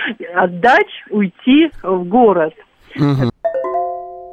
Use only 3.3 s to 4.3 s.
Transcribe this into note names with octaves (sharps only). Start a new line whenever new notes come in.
E5
C5
F#4
F5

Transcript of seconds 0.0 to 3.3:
отдать, уйти в город, угу.